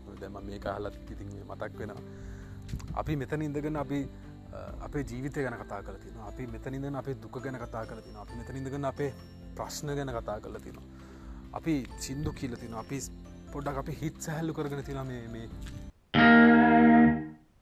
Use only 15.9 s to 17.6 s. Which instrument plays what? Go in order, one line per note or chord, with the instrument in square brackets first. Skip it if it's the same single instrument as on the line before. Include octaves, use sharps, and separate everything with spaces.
[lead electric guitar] D#2 A#3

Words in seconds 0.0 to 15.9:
දැම මේ කාහලත් ඉතින් මතක් වෙනවා. අපි මෙතන ඉඳගෙන අපි අපේ ජීවිතය ගැන කතා කල තින අපි මෙතනිද අපේ දුක ගැන කතා කල තින අපි මෙතනිදගන්න අපේ ප්‍රශ්න ගැන කතා කල තිනවා අපි සිින්දු කියල තින අපි පොඩ්ඩක් අපි හිත් සැහැල්ලු කරගෙන තින මේ මේ